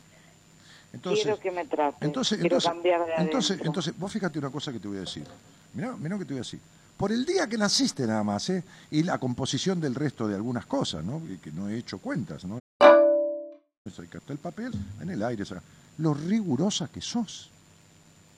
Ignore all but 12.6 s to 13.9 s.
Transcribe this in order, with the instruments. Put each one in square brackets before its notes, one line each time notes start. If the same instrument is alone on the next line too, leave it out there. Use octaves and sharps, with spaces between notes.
[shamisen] D4 E4 D5